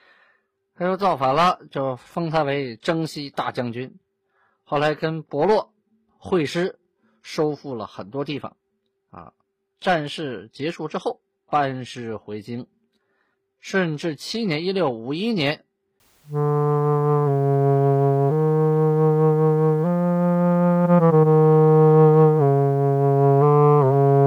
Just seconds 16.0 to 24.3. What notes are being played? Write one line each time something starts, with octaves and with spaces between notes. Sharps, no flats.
D3
C#3
D#3
F3
F3
E3
D#3
D#3
C#3
D3
C3
C#3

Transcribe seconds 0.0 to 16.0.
他说造反了，就封他为征西大将军。后来跟伯洛会师，收复了很多地方。啊，战事结束之后，班师回京。顺治七年（一六五一年），